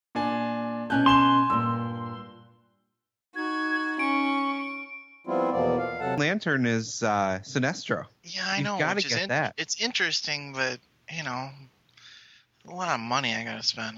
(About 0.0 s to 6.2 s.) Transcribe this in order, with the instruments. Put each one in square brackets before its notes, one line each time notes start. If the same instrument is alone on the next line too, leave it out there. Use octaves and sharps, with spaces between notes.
[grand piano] A#2 D4 G#5
[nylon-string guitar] B2 C#4 A5 [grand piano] G#5 F#6 G6
[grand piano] G#5 E7 G7 [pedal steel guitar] C6
[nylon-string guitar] G2 A#2 [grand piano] E6
[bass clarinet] D#4 [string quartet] F#4 [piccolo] G#6
[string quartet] C#4 [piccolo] C#6 [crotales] D7
[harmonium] F3 G3 B3 C4 E4 F4
E2 B2 F3 A#3 B3 D5
F5
C3 F#3 A4 F#5 A5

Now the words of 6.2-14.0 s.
Lantern is uh, Sinestro. Yeah, I You've know. gotta get in- that. It's interesting, but you know, a lot of money I gotta spend.